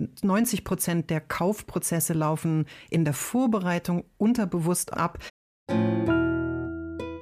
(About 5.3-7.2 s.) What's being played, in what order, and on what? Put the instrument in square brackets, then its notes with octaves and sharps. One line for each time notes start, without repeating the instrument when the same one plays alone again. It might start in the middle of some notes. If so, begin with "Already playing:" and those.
[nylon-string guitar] A2 F3 C#4
[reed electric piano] E2 E4 F6 [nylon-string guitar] B2
[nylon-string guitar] B4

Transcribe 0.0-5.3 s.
90 Prozent der Kaufprozesse laufen in der Vorbereitung unterbewusst ab.